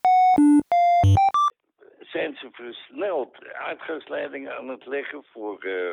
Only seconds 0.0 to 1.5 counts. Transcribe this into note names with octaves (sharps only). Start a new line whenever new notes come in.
F#5
D4
F5
G2
G5
D6